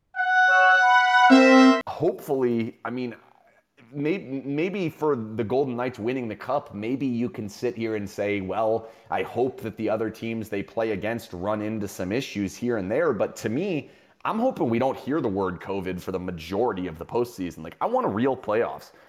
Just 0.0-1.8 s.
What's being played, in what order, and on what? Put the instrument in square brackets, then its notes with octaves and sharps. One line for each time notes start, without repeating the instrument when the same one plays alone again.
[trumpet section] F#5
[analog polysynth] C#5 E6
B5
[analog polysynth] C4 [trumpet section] A#4 C5 E5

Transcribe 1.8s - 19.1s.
hopefully, I mean, maybe, maybe for the Golden Knights winning the cup, maybe you can sit here and say, well, I hope that the other teams they play against run into some issues here and there. But to me, I'm hoping we don't hear the word COVID for the majority of the postseason. Like, I want a real playoffs.